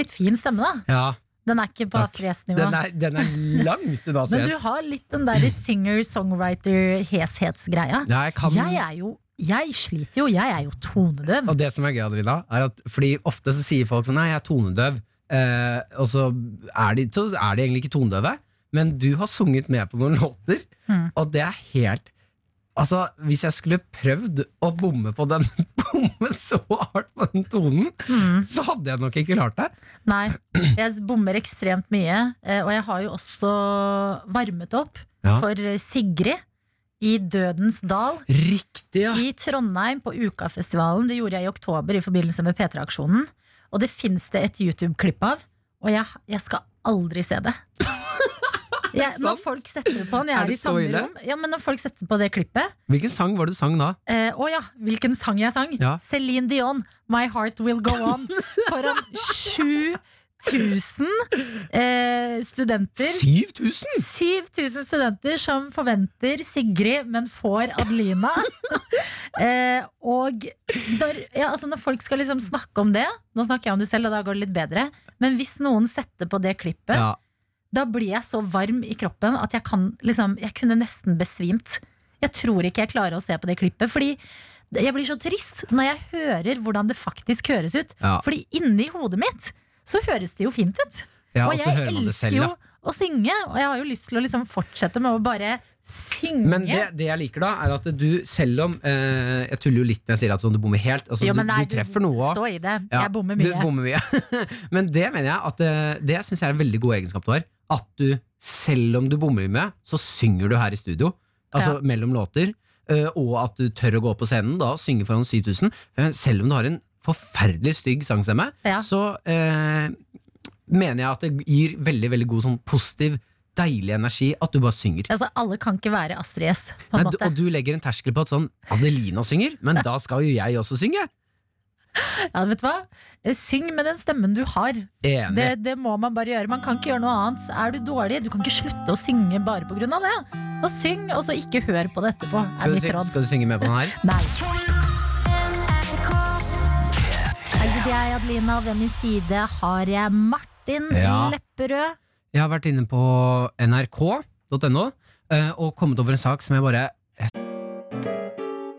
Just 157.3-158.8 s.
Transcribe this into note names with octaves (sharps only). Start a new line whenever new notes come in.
G3 A#3 B3 F4 C#5
B2 D3 A3 C4
G3 G#4 A#4 C#5 E5
C#4 G4 A4